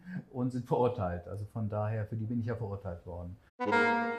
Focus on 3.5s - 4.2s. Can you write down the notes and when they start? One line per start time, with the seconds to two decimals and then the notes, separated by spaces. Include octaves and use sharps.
3.60 B3
3.66 G#2
3.72 A#3